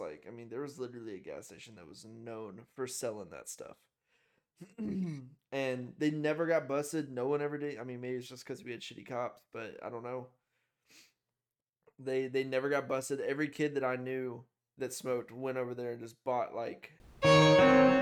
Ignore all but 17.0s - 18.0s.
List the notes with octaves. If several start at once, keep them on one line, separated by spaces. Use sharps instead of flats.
D#3 C#5
F#3 C4